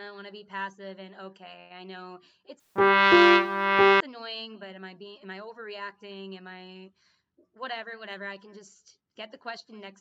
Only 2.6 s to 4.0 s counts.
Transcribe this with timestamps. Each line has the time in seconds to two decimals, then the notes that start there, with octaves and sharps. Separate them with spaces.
2.78 G3 G4
3.12 F4
3.45 G3
3.79 G4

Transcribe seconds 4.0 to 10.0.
annoying, but am I being, am I overreacting? Am I whatever, whatever? I can just get the question next